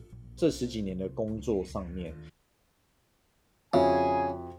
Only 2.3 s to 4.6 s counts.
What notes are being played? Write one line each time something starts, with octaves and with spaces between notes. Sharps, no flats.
F2 C#3 F#4 G#4 E5 G#5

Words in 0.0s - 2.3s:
这十几年的工作上面，